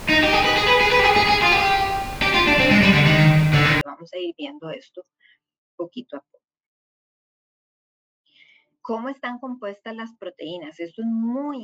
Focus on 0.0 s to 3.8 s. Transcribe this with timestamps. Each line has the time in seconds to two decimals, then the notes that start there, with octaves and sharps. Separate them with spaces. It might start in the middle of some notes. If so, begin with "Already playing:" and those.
0.09 D#4
0.23 G4
0.33 G#4
0.44 B4
0.56 G#4
0.68 B4
0.81 G#4
0.92 B4
1.00 G4
1.04 G#4
1.16 G#4
1.29 G#4
1.42 F4
1.52 G4
2.23 G4
2.34 F4
2.47 D4
2.59 C4
2.71 G#3
2.82 G3
2.94 D3
3.06 D#3
3.54 D3
3.65 D#3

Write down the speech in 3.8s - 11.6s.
vamos a ir viendo esto poquito a poco. ¿Cómo están compuestas las proteínas? Esto es muy